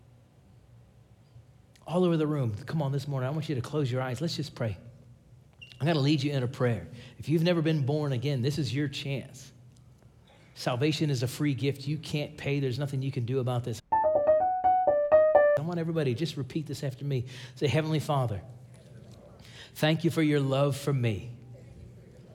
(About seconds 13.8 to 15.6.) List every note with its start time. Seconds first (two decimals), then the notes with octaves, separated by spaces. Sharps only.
13.92 A5
14.04 D#5
14.15 D5
14.27 D#5
14.40 F#5
14.64 F#5
14.87 D5
15.12 D#5
15.35 D5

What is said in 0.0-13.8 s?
All over the room, come on this morning. I want you to close your eyes. Let's just pray. I'm going to lead you in a prayer. If you've never been born again, this is your chance. Salvation is a free gift. You can't pay. There's nothing you can do about this.